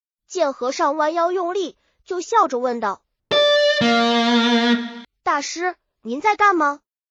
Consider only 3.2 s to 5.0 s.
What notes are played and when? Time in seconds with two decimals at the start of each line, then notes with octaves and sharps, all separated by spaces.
3.32 D5
3.81 A#3